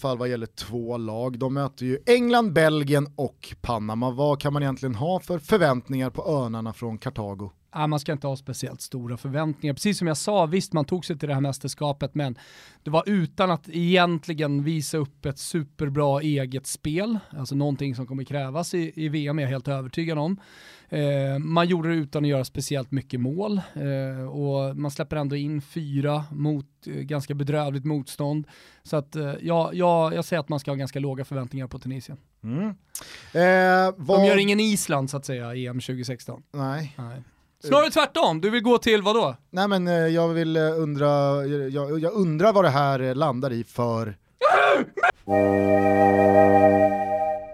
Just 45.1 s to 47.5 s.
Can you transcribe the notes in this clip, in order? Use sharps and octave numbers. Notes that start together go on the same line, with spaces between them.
G2 D#5 G5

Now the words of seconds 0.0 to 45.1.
fall vad gäller två lag. De möter ju England, Belgien och Panama. Vad kan man egentligen ha för förväntningar på örnarna från Kartago? Ja, man ska inte ha speciellt stora förväntningar. Precis som jag sa, visst man tog sig till det här mästerskapet men det var utan att egentligen visa upp ett superbra eget spel. Alltså någonting som kommer krävas i, i VM är jag helt övertygad om. Eh, man gjorde det utan att göra speciellt mycket mål eh, och man släpper ändå in fyra mot eh, ganska bedrövligt motstånd. Så att eh, ja, ja, jag säger att man ska ha ganska låga förväntningar på Tunisien. Eh, De vad... gör ingen Island så att säga i EM 2016. Nej. Nej. Snarare tvärtom, du vill gå till vad då? Nej men eh, jag vill eh, undra, jag, jag undrar vad det här eh, landar i för...